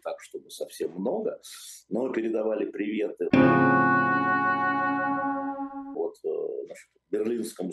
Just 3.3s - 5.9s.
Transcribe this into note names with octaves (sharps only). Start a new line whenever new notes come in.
A2 C#3 F3 C4 C#4 F#4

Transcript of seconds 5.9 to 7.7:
вот, э, значит, Берлинскому